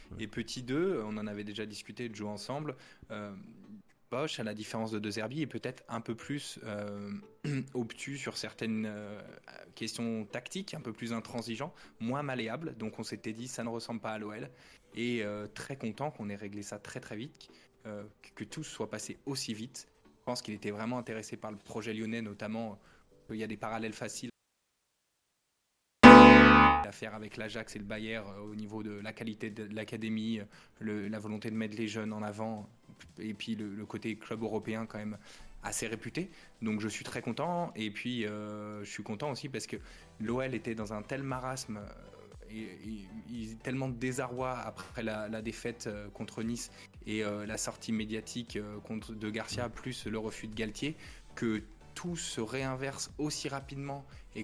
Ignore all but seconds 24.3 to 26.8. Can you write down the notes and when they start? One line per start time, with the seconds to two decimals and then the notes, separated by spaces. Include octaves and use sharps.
26.03 D2 B3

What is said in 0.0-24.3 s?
et petit 2, on en avait déjà discuté de jouer ensemble. Bosch, à la différence de De Zerbi, est peut-être un peu plus obtus sur certaines questions tactiques, un peu plus intransigeant, moins malléable. Donc on s'était dit, ça ne ressemble pas à l'OL. Et très content qu'on ait réglé ça très très vite, que tout soit passé aussi vite. Je pense qu'il était vraiment intéressé par le projet lyonnais, notamment. Il y a des parallèles faciles